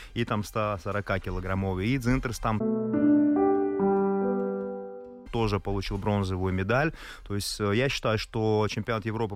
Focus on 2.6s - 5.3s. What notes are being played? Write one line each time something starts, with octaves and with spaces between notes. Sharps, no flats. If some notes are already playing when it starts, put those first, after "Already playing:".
Already playing: B2 A3
D4
G4
G3
B3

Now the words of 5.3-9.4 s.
тоже получил бронзовую медаль. То есть есть э, я считаю, что чемпионат Европы